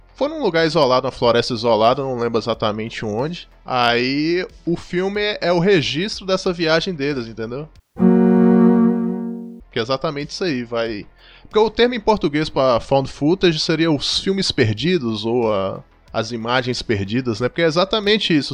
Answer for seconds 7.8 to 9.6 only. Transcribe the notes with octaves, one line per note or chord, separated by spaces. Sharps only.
F#3 A#3